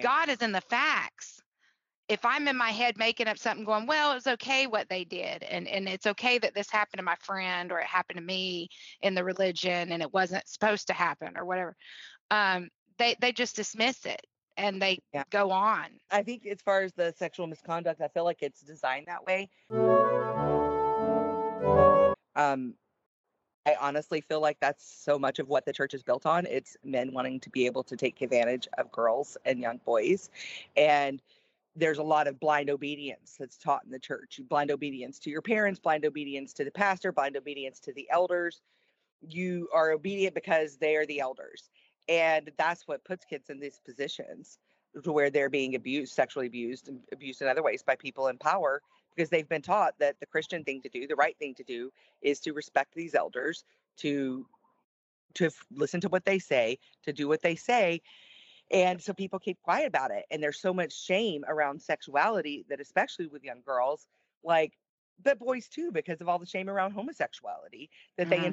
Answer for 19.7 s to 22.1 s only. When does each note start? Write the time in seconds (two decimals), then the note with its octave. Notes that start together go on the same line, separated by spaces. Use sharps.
19.71 B2 A3 A4
19.87 C#5
20.02 B4
20.18 A4
20.34 D2 D3 A3 A4
20.97 F#2 D3 A3
21.61 E2 D3 G3 B4
21.76 C#5
21.92 C#5